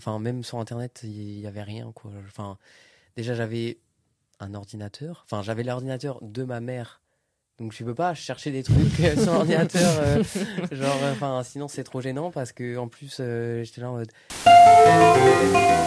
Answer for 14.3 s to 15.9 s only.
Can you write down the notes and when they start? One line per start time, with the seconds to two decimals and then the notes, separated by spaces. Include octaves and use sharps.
14.46 F5
14.66 A4
14.86 E3
15.01 F4
15.15 C3
15.26 F3
15.39 F#2
15.54 F4
15.69 E2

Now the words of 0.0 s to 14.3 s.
Enfin, même sur Internet, il y avait rien. Quoi. Enfin, déjà, j'avais un ordinateur. Enfin, j'avais l'ordinateur de ma mère. Donc, je peux pas chercher des trucs euh, sur l'ordinateur. euh, genre, enfin, sinon, c'est trop gênant parce que en plus, euh, j'étais là en mode,